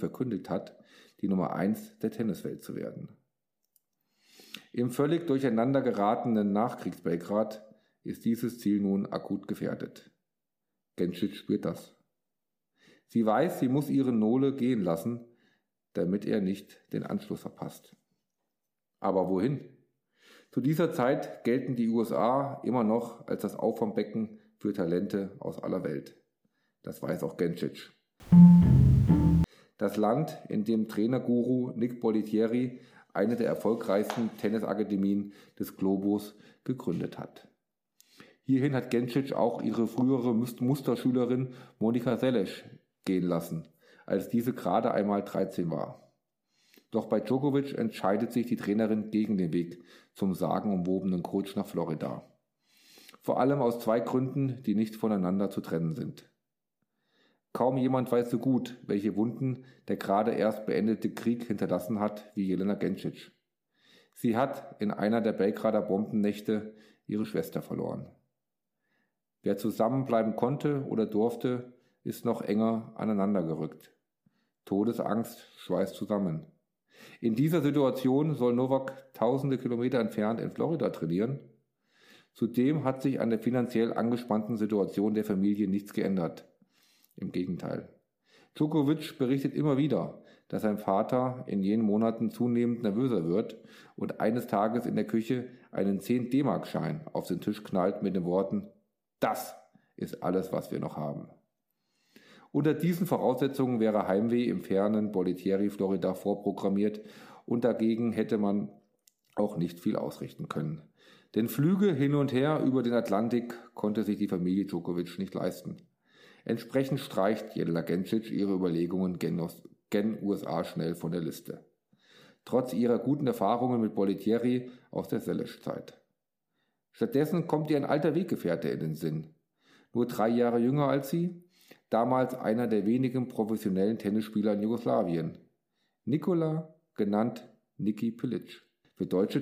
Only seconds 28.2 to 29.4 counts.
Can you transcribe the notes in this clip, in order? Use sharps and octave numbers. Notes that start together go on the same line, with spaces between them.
F3
E1 C2 G#2
D#1 E3 C#4 D4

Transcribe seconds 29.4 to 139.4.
Das Land, in dem Trainerguru Nick Bolitieri eine der erfolgreichsten Tennisakademien des Globus gegründet hat. Hierhin hat Gencic auch ihre frühere Musterschülerin Monika Seles gehen lassen, als diese gerade einmal 13 war. Doch bei Djokovic entscheidet sich die Trainerin gegen den Weg zum sagenumwobenen Coach nach Florida. Vor allem aus zwei Gründen, die nicht voneinander zu trennen sind. Kaum jemand weiß so gut, welche Wunden der gerade erst beendete Krieg hinterlassen hat wie Jelena Gencic. Sie hat in einer der Belgrader Bombennächte ihre Schwester verloren. Wer zusammenbleiben konnte oder durfte, ist noch enger aneinandergerückt. Todesangst schweißt zusammen. In dieser Situation soll Novak tausende Kilometer entfernt in Florida trainieren. Zudem hat sich an der finanziell angespannten Situation der Familie nichts geändert. Im Gegenteil. Djokovic berichtet immer wieder, dass sein Vater in jenen Monaten zunehmend nervöser wird und eines Tages in der Küche einen 10 D-Mark-Schein auf den Tisch knallt mit den Worten, das ist alles, was wir noch haben. Unter diesen Voraussetzungen wäre Heimweh im fernen Bolitieri, Florida vorprogrammiert und dagegen hätte man auch nicht viel ausrichten können. Denn Flüge hin und her über den Atlantik konnte sich die Familie Djokovic nicht leisten. Entsprechend streicht Jelena Gencic ihre Überlegungen gen, gen USA schnell von der Liste. Trotz ihrer guten Erfahrungen mit Bolitieri aus der Selesch-Zeit. Stattdessen kommt ihr ein alter Weggefährte in den Sinn. Nur drei Jahre jünger als sie, damals einer der wenigen professionellen Tennisspieler in Jugoslawien. Nikola, genannt Niki Pilic. Für deutsche